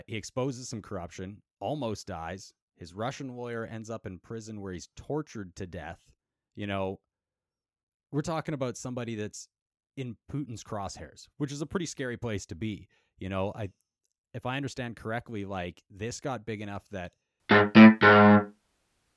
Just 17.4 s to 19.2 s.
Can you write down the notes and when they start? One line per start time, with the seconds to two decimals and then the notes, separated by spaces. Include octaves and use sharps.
17.51 G#2
17.76 A2
18.03 G#2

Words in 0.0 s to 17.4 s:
he exposes some corruption, almost dies. His Russian lawyer ends up in prison where he's tortured to death. You know, we're talking about somebody that's in Putin's crosshairs, which is a pretty scary place to be. You know, I if I understand correctly, like this got big enough that